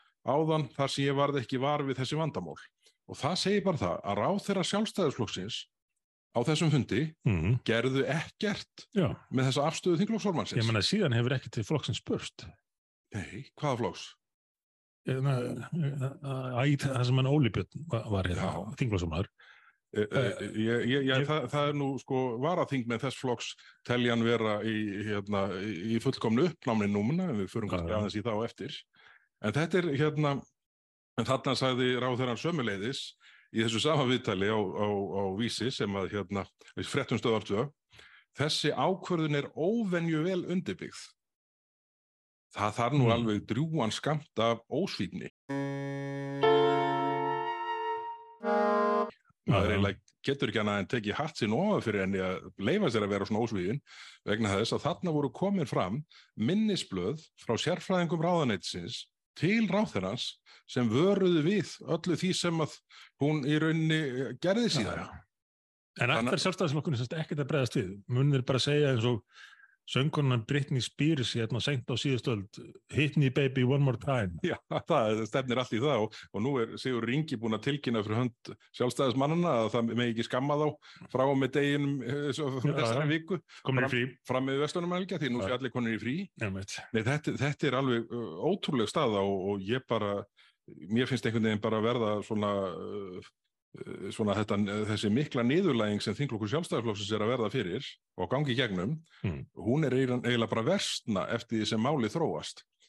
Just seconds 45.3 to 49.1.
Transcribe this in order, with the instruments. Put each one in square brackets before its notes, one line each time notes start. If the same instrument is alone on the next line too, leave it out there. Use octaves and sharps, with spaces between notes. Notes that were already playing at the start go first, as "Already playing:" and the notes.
[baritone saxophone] C#3
[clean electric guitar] F4 [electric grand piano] A4 [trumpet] A#5
[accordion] G#3 A#3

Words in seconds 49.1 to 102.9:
Já, Maður já. eiginlega getur ekki annað en tekið hatt sinn ofan fyrir henni að leifa sér að vera svona ósvífin vegna þess að þarna voru komin fram minnisblöð frá sérfræðingum ráðaneytisins til ráðherrans sem vöruðu við öllu því sem að hún í rauninni gerði síðan. En Þannig- ætlar sjálfstæðisflokkurinn semst ekkert að bregðast við. Munir bara segja eins og söngunan Britney Spears hérna seint á síðustöld Hit me baby one more time. Já, það stefnir allt í það og, og nú er Sigur Ringi búin að tilkynna fyrir hönd sjálfstæðismannana að það með ekki skamma þá frá með deginum eh, þessari viku frí. fram með vestlunumælgja því nú sé allir konur í frí. Nei, þetta, þetta er alveg ótrúleg staða og, og ég bara, mér finnst einhvern veginn bara að verða svona, uh, svona þetta, þessi mikla niðurlæging sem þinglokkur sjálfstæðarflokksins er að verða fyrir og gangi gegnum, Mm. hún er eiginlega bara versna eftir því sem máli þróast.